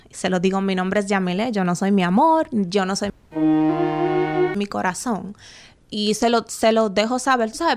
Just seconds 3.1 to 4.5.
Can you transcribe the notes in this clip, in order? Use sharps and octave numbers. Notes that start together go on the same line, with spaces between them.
D#3 D#4
F4
F#4